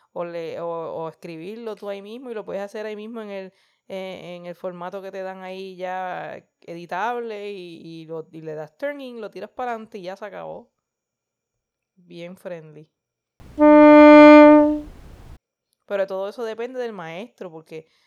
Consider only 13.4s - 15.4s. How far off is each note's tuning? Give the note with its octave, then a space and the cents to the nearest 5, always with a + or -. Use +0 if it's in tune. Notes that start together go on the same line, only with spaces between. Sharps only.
D4 +30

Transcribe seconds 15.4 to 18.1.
Pero todo eso depende del maestro, porque